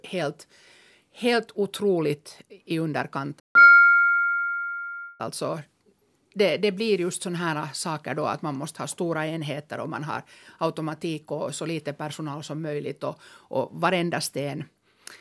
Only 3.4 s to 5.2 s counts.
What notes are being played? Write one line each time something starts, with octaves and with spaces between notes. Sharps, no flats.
F6 C#7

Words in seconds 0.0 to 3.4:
helt, helt otroligt i underkant.